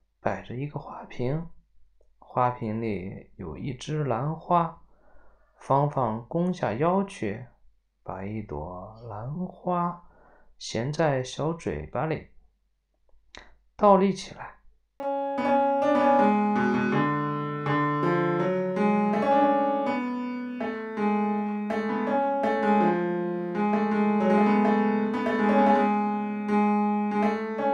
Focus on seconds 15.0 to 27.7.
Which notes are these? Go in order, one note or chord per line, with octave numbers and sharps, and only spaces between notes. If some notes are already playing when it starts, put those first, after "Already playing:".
Already playing: C#4
B3
C#4
D4
B3
C#4
G#3
B2
B2
D3
D3
F3
F#3
G#3
A3
C#4
D4
C#4
B3
A3
G#3
A3
B3
C#4
A3
G#3
F3
G#3
A3
G#3
F#3
G#3
A3
B3
A3
B3
A3
G#3
C#4
B3
A3
G#3
G#3
G#3
A3
C#4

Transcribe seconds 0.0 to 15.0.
摆着一个花瓶，花瓶里有一枝兰花。芳芳弓下腰去，把一朵兰花衔在小嘴巴里，倒立起来，